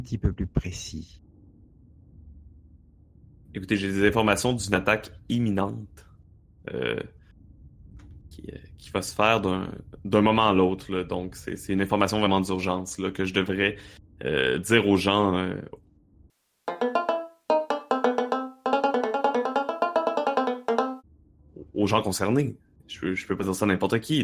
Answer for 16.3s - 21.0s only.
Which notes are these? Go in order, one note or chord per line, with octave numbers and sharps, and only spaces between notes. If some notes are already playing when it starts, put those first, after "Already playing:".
F3
B3
F4
E4
D#4
D4
C4
B3
B3
C4
C4
C#4
C#4
B3
A3
C#4
C#4
B3
C4
C#4
E4
F4
E4
E4
D4
C#4
C4
B3
A#3
C4